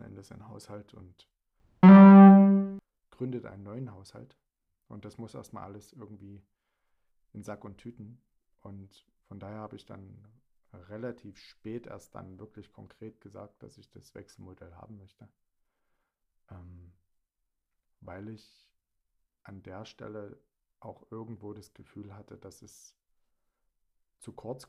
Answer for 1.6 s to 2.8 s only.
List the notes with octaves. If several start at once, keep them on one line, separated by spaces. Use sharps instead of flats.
F#3
G3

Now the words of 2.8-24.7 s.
gründet einen neuen Haushalt. Und das muss erstmal alles irgendwie in Sack und Tüten. Und von daher habe ich dann relativ spät erst dann wirklich konkret gesagt, dass ich das Wechselmodell haben möchte. Ähm, weil ich an der Stelle auch irgendwo das Gefühl hatte, dass es zu kurz